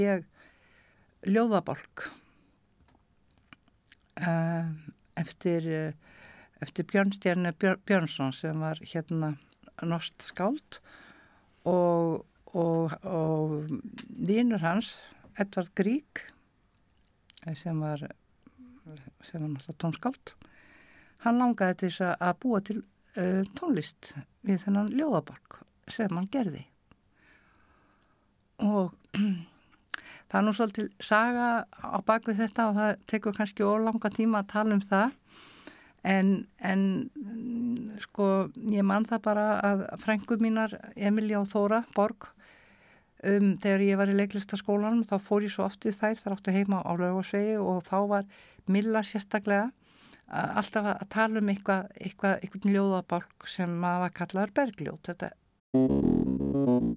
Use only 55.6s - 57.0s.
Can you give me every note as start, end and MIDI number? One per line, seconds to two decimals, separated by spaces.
55.74 55.87 48
55.89 56.01 37
56.02 56.23 28
56.25 56.36 36
56.39 56.50 37
56.54 56.64 49
56.66 56.78 47
56.80 56.92 34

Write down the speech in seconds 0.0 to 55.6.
ég ljóðabolk uh, eftir eftir Björnstjarni Björn, Björnsson sem var hérna nost skáld og, og, og vínur hans Edvard Grík sem var sem var náttúrulega tónskáld. Hann langaði til þess að búa til uh, tónlist við þennan ljóðaborg sem hann gerði. Og það er nú svolítið saga á bakvið þetta og það tekur kannski ólanga tíma að tala um það. En, en sko ég man það bara að frængu mínar Emilja og Þóra Borg um, þegar ég var í leiklistaskólanum þá fór ég svo oft við þær þar áttu heima á laugarsvegi og þá var Milla sérstaklega alltaf að tala um eitthvað, eitthvað, eitthvað ljóðabalk sem maður kallar bergljót, þetta